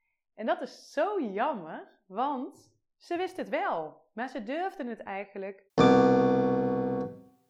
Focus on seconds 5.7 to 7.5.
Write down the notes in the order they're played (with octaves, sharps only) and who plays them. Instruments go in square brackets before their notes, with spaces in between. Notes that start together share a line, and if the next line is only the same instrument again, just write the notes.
[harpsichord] C2 B2 D6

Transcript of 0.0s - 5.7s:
En dat is zo jammer, want ze wist het wel, maar ze durfde het eigenlijk